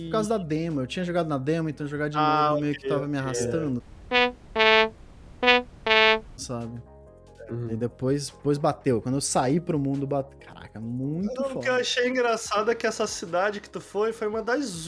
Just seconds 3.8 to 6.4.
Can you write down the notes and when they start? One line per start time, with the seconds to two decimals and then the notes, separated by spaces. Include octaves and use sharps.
4.12 B3
4.56 A3
5.43 B3
5.87 A3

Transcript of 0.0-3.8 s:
por causa da demo. Eu tinha jogado na demo, então jogar de ah, novo meio que tava me arrastando,